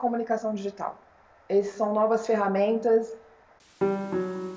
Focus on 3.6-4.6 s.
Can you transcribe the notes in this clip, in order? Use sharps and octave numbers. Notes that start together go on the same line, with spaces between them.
G3
F#3